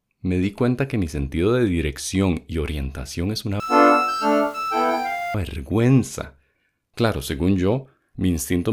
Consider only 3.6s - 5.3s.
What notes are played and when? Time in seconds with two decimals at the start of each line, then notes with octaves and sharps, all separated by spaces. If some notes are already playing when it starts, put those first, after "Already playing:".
Already playing: E6
3.70 B3 D4 F4 A4
4.08 G6
4.21 A3 D4 A4 F6
4.54 E6
4.71 B3 E4 A4 G5
4.88 G5
5.04 F5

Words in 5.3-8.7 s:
vergüenza. Claro, según yo, mi instinto